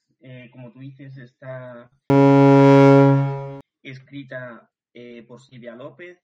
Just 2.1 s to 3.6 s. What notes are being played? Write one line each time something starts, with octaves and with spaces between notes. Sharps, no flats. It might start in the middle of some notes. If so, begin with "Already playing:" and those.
Already playing: C#3